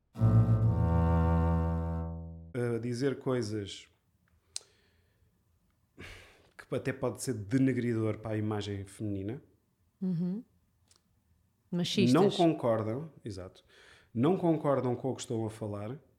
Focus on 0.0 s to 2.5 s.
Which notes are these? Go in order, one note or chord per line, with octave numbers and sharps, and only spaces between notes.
A#1 A2
E2